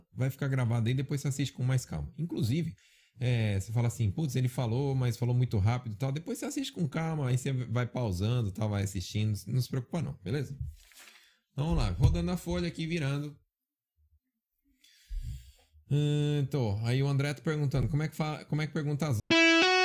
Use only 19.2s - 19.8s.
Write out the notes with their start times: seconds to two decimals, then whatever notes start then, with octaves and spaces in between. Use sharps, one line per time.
19.31 E4
19.62 F#4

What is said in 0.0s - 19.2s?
Vai ficar gravado aí, depois você assiste com mais calma. Inclusive, é, você fala assim, putz, ele falou, mas falou muito rápido tal. Depois você assiste com calma, aí você vai pausando, tal, vai assistindo. Não se preocupa não, beleza? Vamos lá, rodando a folha aqui, virando. Então, aí o André tá perguntando como é, que fala, como é que pergunta as